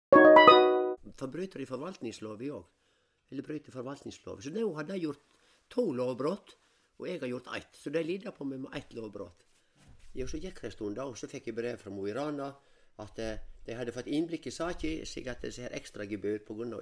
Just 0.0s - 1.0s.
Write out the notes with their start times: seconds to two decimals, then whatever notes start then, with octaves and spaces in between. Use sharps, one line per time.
0.13 D#4 F#4 C#5
0.25 D#5
0.36 B5
0.48 F#4 B4 D#6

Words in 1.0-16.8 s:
forbryter de forvaltningsloven òg. Eller bryter forvaltningsloven. Så nå har de gjort to lovbrudd, og jeg har gjort ett. Så de lider på meg med ett lovbrudd. Så gikk det en stund, da, og så fikk jeg brev fra Mo i Rana at eh, de hadde fått innblikk i saken, slik at disse her ekstragebyr pga.